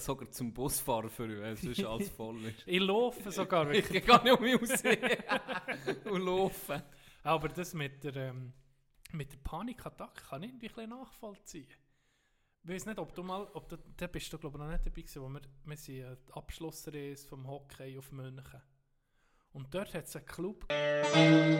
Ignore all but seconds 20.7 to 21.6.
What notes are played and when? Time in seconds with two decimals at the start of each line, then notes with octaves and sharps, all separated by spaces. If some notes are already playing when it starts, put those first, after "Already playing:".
Already playing: D3 D4
21.03 D4
21.13 D#3 D#4